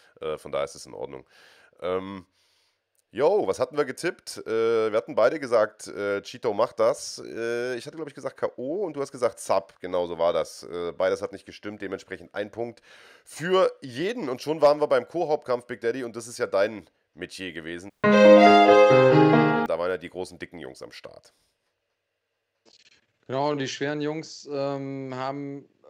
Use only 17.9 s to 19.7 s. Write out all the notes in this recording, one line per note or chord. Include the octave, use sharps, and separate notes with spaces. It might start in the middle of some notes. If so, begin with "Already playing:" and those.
G#3
C5
D#4
F5
G#4
G#4 C5
C3
D#3 G#4
A#3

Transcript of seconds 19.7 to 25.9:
Da waren ja die großen, dicken Jungs am Start. Genau, und die schweren Jungs ähm, haben